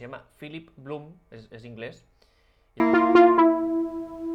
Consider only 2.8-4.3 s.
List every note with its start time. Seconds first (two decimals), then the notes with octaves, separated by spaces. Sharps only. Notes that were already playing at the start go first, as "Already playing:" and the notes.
Already playing: A#3 E4
2.93 F4
3.15 F4
3.38 E4